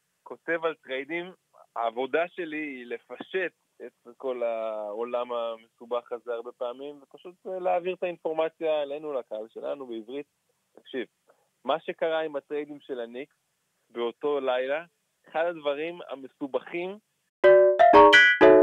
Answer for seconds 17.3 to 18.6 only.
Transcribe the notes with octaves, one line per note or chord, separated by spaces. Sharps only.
F#4 D5
E5 F5
D#4 G#4 D5 A#5 C#6
F#6 G#6 B6 D7 F#7 G7
D#4 F#4 A4 C#5 E5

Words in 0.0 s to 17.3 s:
כותב על טריידים, העבודה שלי היא לפשט את כל העולם המסובך הזה הרבה פעמים, ופשוט אה, להעביר את האינפורמציה אלינו, לקהל שלנו, בעברית. תקשיב, מה שקרה עם הטריידים של הניקס באותו לילה, אחד הדברים המסובכים,